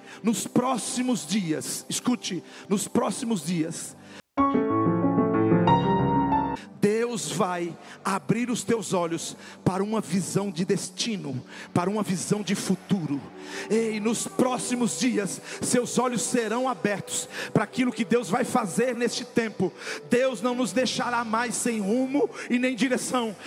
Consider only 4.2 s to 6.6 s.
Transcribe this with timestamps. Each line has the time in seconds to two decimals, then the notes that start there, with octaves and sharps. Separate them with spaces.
4.37 C#4 C#6
4.54 A3
4.70 A2
4.86 F3
5.03 C#4
5.18 A3
5.34 A2
5.51 F3
5.67 C#2 A#5
5.83 G3
5.99 C#2
6.15 C#3
6.32 A5